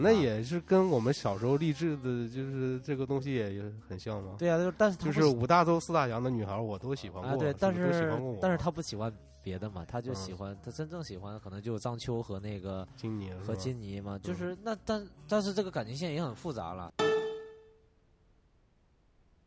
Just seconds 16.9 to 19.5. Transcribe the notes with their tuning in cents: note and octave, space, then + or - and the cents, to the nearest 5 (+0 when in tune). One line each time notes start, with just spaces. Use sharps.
A4 +0